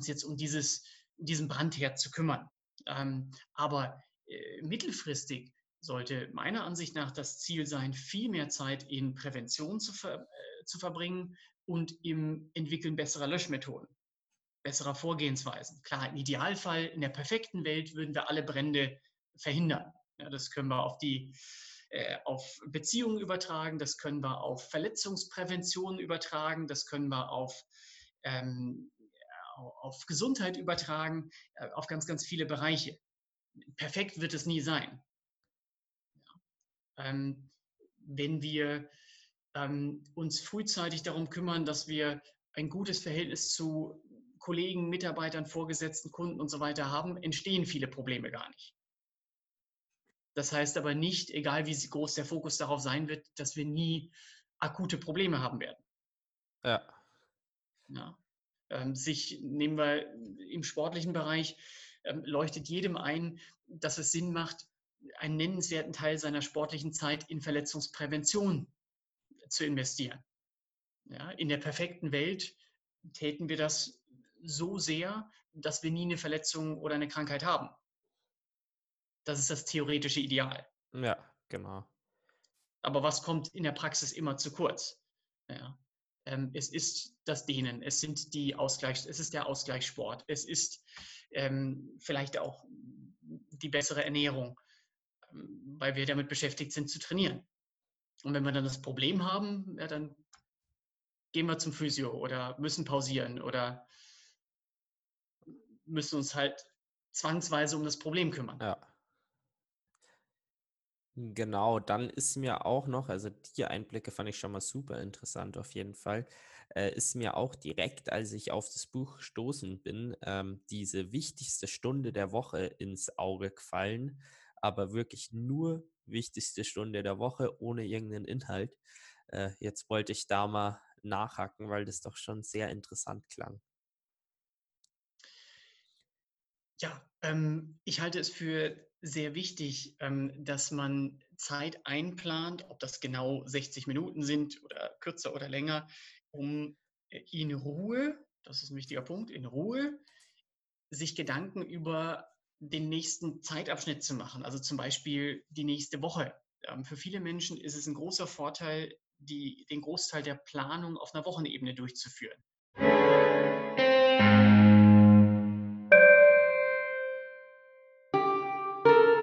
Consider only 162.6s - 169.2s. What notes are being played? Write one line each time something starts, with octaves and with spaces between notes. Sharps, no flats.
D3 A3 C#4 G#4 B4
C4
G#2
C5 D5 G6 D7
G4
A4 A#4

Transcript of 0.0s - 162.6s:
jetzt um dieses, diesen Brandherd zu kümmern. Ähm, aber äh, mittelfristig sollte meiner Ansicht nach das Ziel sein, viel mehr Zeit in Prävention zu, ver, äh, zu verbringen und im Entwickeln besserer Löschmethoden, besserer Vorgehensweisen. Klar, im Idealfall, in der perfekten Welt würden wir alle Brände verhindern. Ja, das können wir auf die äh, auf Beziehungen übertragen, das können wir auf Verletzungsprävention übertragen, das können wir auf, ähm, auf Gesundheit übertragen, äh, auf ganz, ganz viele Bereiche. Perfekt wird es nie sein. Ja. Ähm, wenn wir ähm, uns frühzeitig darum kümmern, dass wir ein gutes Verhältnis zu Kollegen, Mitarbeitern, Vorgesetzten, Kunden und so weiter haben, entstehen viele Probleme gar nicht. Das heißt aber nicht, egal wie groß der Fokus darauf sein wird, dass wir nie akute Probleme haben werden. Ja. ja. Ähm, sich, nehmen wir im sportlichen Bereich, ähm, leuchtet jedem ein, dass es Sinn macht, einen nennenswerten Teil seiner sportlichen Zeit in Verletzungsprävention zu investieren. Ja, in der perfekten Welt täten wir das so sehr, dass wir nie eine Verletzung oder eine Krankheit haben. Das ist das theoretische Ideal. Ja, genau. Aber was kommt in der Praxis immer zu kurz? Ja. Ähm, es ist das Dehnen, es sind die Ausgleichs, es ist der Ausgleichssport, es ist ähm, vielleicht auch die bessere Ernährung, ähm, weil wir damit beschäftigt sind zu trainieren. Und wenn wir dann das Problem haben, ja, dann gehen wir zum Physio oder müssen pausieren oder müssen uns halt zwangsweise um das Problem kümmern. Ja. Genau, dann ist mir auch noch, also die Einblicke fand ich schon mal super interessant auf jeden Fall, äh, ist mir auch direkt, als ich auf das Buch gestoßen bin, ähm, diese wichtigste Stunde der Woche ins Auge gefallen, aber wirklich nur wichtigste Stunde der Woche ohne irgendeinen Inhalt. Äh, jetzt wollte ich da mal nachhaken, weil das doch schon sehr interessant klang. Ja, ähm, ich halte es für sehr wichtig, ähm, dass man Zeit einplant, ob das genau 60 Minuten sind oder kürzer oder länger, um äh, in Ruhe, das ist ein wichtiger Punkt, in Ruhe sich Gedanken über den nächsten Zeitabschnitt zu machen, also zum Beispiel die nächste Woche. Ähm, für viele Menschen ist es ein großer Vorteil, die, den Großteil der Planung auf einer Wochenebene durchzuführen.